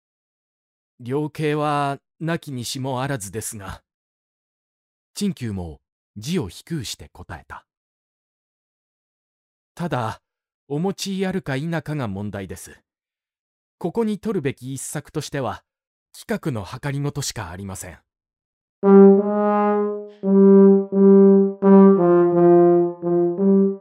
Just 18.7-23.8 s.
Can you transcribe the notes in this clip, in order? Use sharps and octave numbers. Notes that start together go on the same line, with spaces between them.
G3
G#3
G3
G3
G3
F3
F3
F3
G3